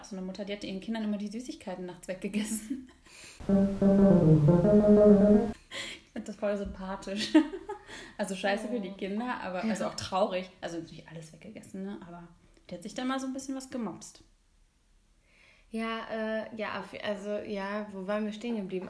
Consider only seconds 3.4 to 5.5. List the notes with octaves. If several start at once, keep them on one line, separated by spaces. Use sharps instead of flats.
G3
G3
G3
F3
D#3
D3
F3
G#3
G#3
G#3
G3
G#3
A#3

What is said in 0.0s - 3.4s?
so eine Mutter, die hat ihren Kindern immer die Süßigkeiten nachts weggegessen.